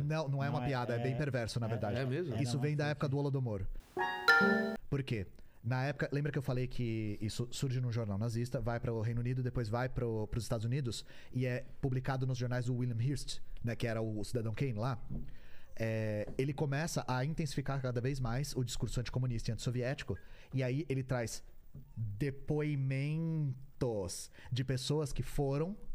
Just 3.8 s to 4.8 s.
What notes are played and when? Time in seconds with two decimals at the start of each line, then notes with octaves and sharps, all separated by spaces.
3.97 F#4 G#5 A#5
4.28 A#4 G5 F6 A6
4.41 G3 A3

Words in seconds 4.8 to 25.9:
Por quê? Na época, lembra que eu falei que isso surge num jornal nazista, vai para o Reino Unido, depois vai para os Estados Unidos e é publicado nos jornais do William Hearst, né, que era o cidadão Kane lá. É, ele começa a intensificar cada vez mais o discurso anticomunista e antissoviético, e aí ele traz depoimentos de pessoas que foram